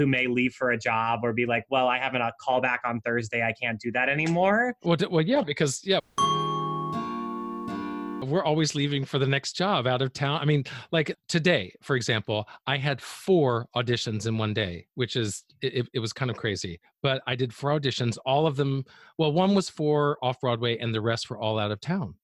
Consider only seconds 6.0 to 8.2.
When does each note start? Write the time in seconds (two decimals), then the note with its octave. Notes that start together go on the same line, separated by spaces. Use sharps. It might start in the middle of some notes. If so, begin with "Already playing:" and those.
6.18 D#3 G3 C4 F4 G#4 C#6
6.92 G3 A#3 D4 F4
7.68 G3 A#3 D4 F4